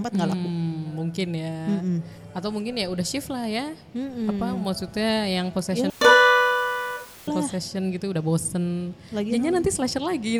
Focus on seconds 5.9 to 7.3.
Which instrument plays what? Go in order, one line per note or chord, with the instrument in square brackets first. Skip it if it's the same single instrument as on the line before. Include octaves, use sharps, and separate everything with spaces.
[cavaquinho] B4 D5